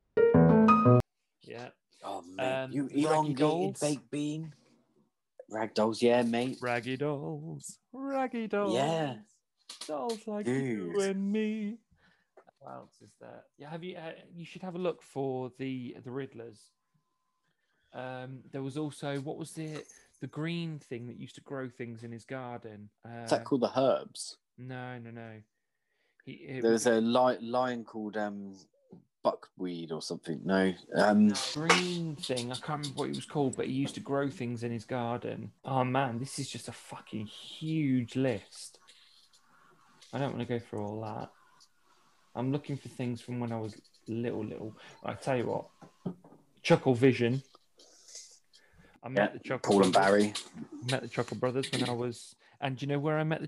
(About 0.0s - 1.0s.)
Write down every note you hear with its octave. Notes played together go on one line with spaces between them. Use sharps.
A#4
E2
A3
D#6
B2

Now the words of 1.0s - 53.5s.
Yeah. Oh, man. Um, you Raggy elongated Dolls. baked bean. Rag dolls, yeah, mate. Raggy dolls. Raggy dolls. Yeah. Dolls like you and me. What else is there? Yeah, have you? Uh, you should have a look for the the Riddlers. Um, there was also what was the the green thing that used to grow things in his garden? Uh, Is that called the Herbs? no, no, no. He, it There was a li- lion called um, Buckweed or something. No. Um, green thing. I can't remember what it was called, but he used to grow things in his garden. Oh man, this is just a fucking huge list. I don't want to go through all that. I'm looking for things from when I was little, little. I tell you what, Chuckle Vision. I met yeah, the Chuckle Paul and Brothers. Barry. Met the Chuckle Brothers when I was, and do you know where I met the